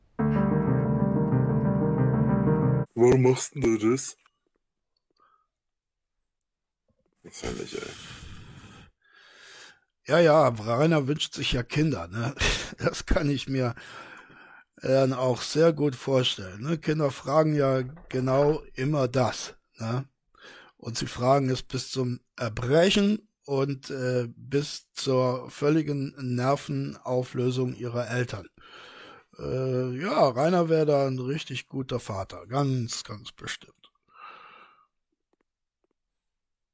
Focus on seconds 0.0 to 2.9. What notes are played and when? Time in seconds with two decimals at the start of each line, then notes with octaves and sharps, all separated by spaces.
0.19 D2
0.36 G3
0.51 D#3
0.67 C3
0.84 D2
1.00 G3
1.16 D#3
1.32 C3
1.49 D2
1.65 G3
1.81 D#3
1.98 C3
2.13 D2
2.29 G3
2.47 D#3
2.62 C3